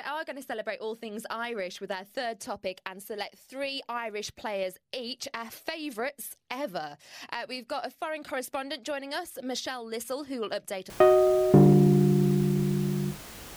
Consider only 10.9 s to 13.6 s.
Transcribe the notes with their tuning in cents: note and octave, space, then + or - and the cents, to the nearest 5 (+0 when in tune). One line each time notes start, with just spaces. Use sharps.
F#4 +0 D#5 +0
D3 +0 G3 -5 F4 +35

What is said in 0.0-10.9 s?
are going to celebrate all things Irish with our third topic and select three Irish players each, our favourites ever. Uh, we've got a foreign correspondent joining us, Michelle Lissel, who will update